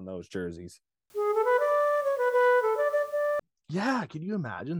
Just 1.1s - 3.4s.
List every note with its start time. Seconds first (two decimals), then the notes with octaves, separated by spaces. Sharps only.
1.15 G#4
1.34 A4
1.45 B4
1.60 D5
2.04 C#5
2.18 B4
2.33 B4
2.62 A4
2.77 D5
2.92 D5
3.12 D5